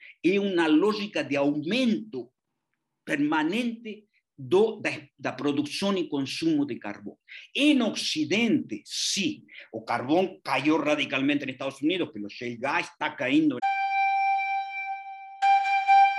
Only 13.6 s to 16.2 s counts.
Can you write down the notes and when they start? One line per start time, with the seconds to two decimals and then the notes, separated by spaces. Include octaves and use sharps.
13.62 G5
15.42 G5
15.64 G5
15.87 G5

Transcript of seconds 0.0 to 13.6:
é uma lógica de aumento permanente do, da, da, produção consumo de carvão. Em Ocidente, sim, o carvão caiu radicalmente nos Estados Unidos, pelo shale gas, está caindo